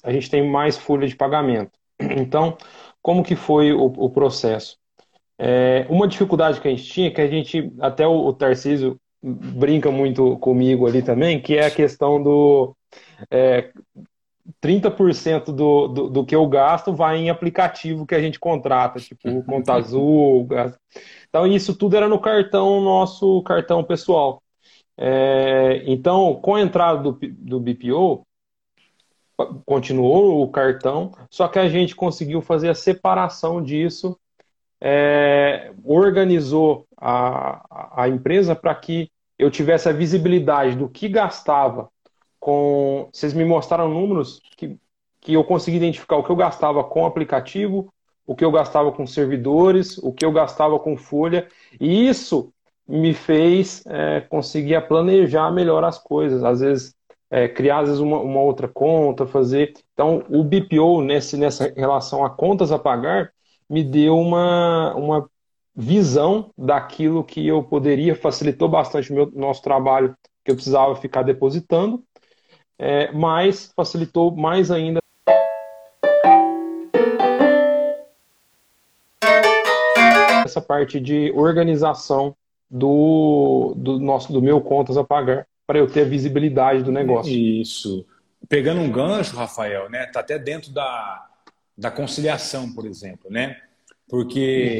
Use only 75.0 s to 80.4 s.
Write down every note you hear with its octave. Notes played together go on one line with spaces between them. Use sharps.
C#5 E5 A5
D5
F#3 E4 G5
A#3 B3 A4 A#4
B3 G4
C4 D4
A3 D#4
A4 D5
B4 D#5 E5 A#5
A#3 F4 F#4 G5
D4 G#4
A#3 E4 C5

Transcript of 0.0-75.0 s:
a gente tem mais folha de pagamento. Então, como que foi o, o processo? É, uma dificuldade que a gente tinha, que a gente, até o, o Tarcísio brinca muito comigo ali também, que é a questão do é, 30% do, do, do, que eu gasto vai em aplicativo que a gente contrata, tipo Conta Azul. Então, isso tudo era no cartão, nosso cartão pessoal. É, então, com a entrada do, do BPO, continuou o cartão, só que a gente conseguiu fazer a separação disso, é, organizou a, a empresa para que eu tivesse a visibilidade do que gastava com. Vocês me mostraram números que, que eu consegui identificar o que eu gastava com aplicativo, o que eu gastava com servidores, o que eu gastava com folha, e isso me fez é, conseguir planejar melhor as coisas. Às vezes, é, criar às vezes uma, uma, outra conta, fazer. Então, o BPO, nesse, nessa relação a contas a pagar, me deu uma, uma visão daquilo que eu poderia, facilitou bastante o meu, nosso trabalho, que eu precisava ficar depositando, é, mas facilitou mais ainda